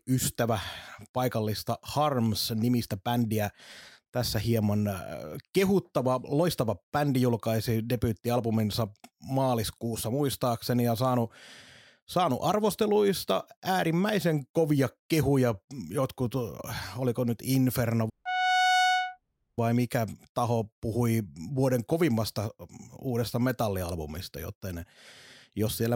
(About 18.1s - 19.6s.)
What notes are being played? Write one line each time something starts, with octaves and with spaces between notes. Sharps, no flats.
F#5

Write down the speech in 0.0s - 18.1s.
ystävä paikallista Harms-nimistä bändiä tässä hieman äh, kehuttava, loistava bändi julkaisi debyyttialbuminsa maaliskuussa muistaakseni ja saanut saanut arvosteluista äärimmäisen kovia kehuja. Jotkut, oliko nyt Inferno